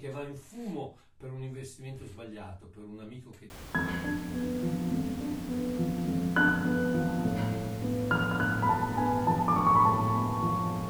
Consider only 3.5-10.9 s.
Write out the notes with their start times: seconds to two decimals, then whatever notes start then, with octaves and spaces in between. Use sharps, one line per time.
3.75 F2 G#6
4.04 D4
4.33 B3
4.63 F3
4.91 F2
5.21 D4
5.49 B3
5.79 F3
6.08 F2
6.36 D4 F#6
6.65 B3
6.94 F3
7.24 A2
7.53 A2
7.82 B3
8.11 F3 F6
8.31 F6
8.39 A2 F#6
8.62 B5
8.69 A2 A5
8.97 B3 G#5
9.27 F3 A5
9.48 D6
9.56 A2 C#6
9.67 C#6
9.75 B5
9.85 A2 A5
10.14 B3
10.42 F3